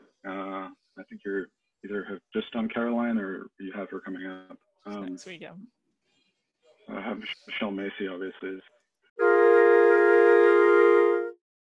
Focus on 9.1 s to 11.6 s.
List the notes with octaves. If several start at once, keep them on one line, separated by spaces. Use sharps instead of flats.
F4 G#4 A#4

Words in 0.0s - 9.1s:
uh, I think you're either have just done Caroline or you have her coming up. Um, Next weekend. I have Michelle Macy, obviously, is